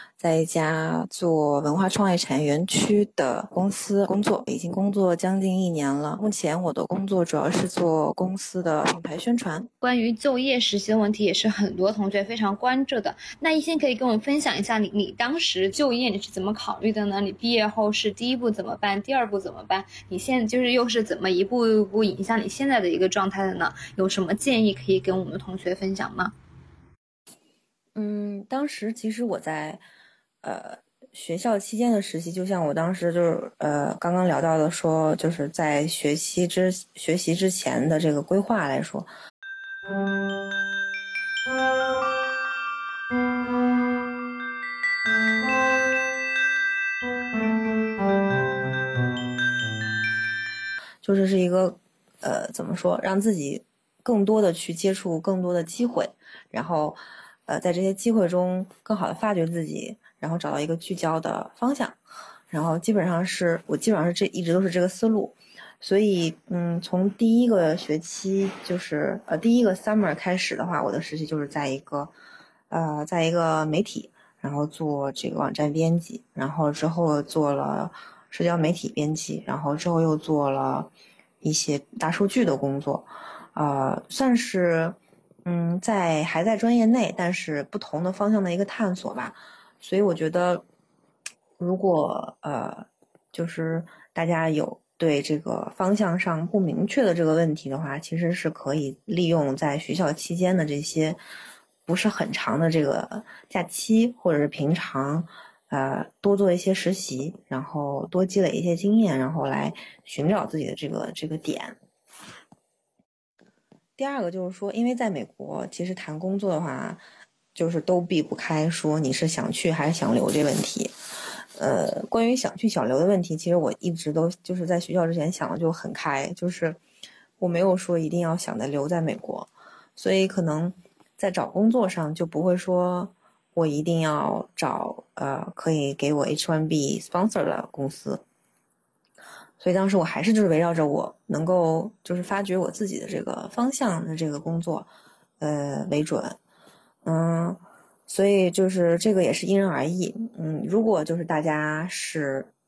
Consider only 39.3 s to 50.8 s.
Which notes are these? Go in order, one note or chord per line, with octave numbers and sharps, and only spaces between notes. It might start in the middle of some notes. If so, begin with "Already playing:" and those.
G6
G6
G3 G6
G6
G7
G6
G6
D7
D7
G7
C4
G6
F6
D6
D6
D6
D6
D6
B3 C7
D6
B3
D6
C7
D6
D6
G6
B6
B6
A3 G6
B6
C4
E7
E7
E7
B6
G6
G6
G6
B3 G7
G6
A3
D7
A3 D7
D7
G3
G6
C3 G6
G6
C3
G6
B2 G6
G7
G6
A2 G7
A6
D7
D7
A6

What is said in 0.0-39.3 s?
在一家做文化创意产业园区的公司工作，已经工作将近一年了。目前我的工作主要是做公司的品牌宣传。关于就业实习的问题，也是很多同学非常关注的。那一先可以跟我们分享一下，你你当时就业你是怎么考虑的呢？你毕业后是第一步怎么办？第二步怎么办？你现在就是又是怎么一步一步影响你现在的一个状态的呢？有什么建议可以跟我们同学分享吗？嗯，当时其实我在。呃，学校期间的实习，就像我当时就是呃刚刚聊到的，说就是在学期之学习之前的这个规划来说，